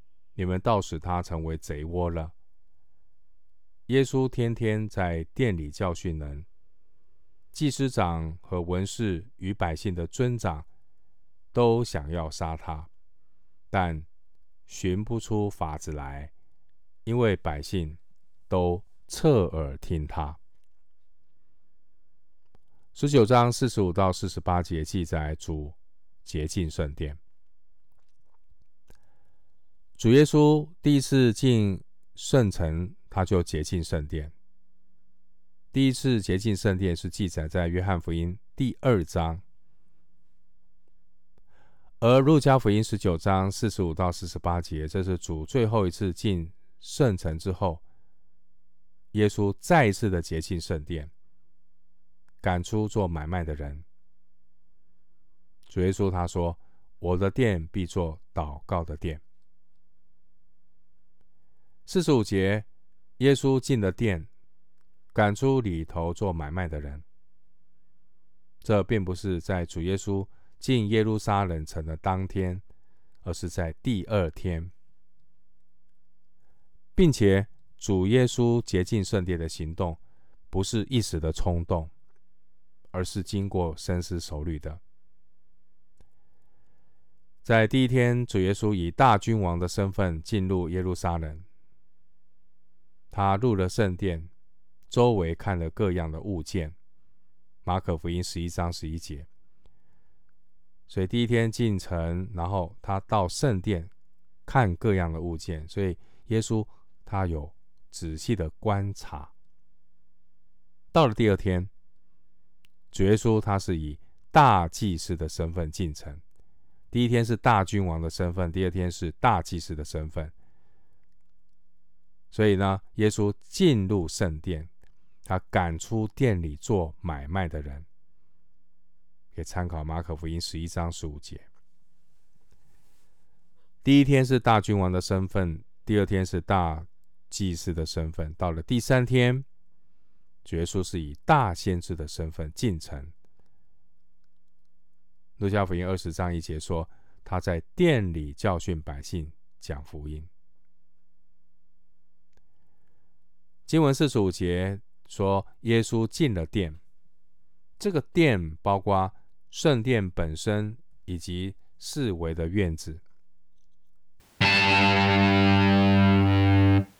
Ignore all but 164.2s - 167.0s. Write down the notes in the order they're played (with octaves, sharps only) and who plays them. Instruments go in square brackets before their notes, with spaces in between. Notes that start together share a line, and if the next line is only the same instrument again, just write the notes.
[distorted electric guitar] G2 A5